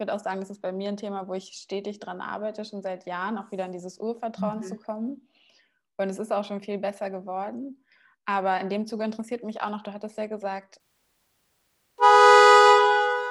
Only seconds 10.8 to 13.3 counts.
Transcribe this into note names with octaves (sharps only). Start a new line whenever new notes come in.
G#4 B4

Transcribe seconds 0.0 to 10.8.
würde auch sagen, das ist bei mir ein Thema, wo ich stetig dran arbeite, schon seit Jahren, auch wieder in dieses Urvertrauen mhm. zu kommen. Und es ist auch schon viel besser geworden. Aber in dem Zuge interessiert mich auch noch, du hattest ja gesagt,